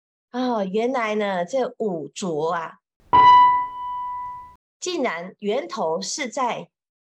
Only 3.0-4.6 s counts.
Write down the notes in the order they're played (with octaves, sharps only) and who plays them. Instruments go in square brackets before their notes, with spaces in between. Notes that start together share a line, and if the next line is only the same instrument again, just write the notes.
[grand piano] B5